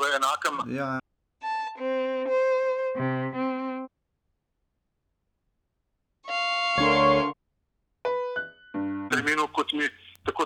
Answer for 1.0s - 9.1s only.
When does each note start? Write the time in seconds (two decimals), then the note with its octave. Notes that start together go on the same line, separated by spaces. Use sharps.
1.42 A5
1.79 C4
2.29 C5
2.96 C3
3.35 C4
6.27 F5 C#6
6.78 D2 D3 D4 A#4 C#5 C6
8.05 B4
8.36 F#6
8.74 G2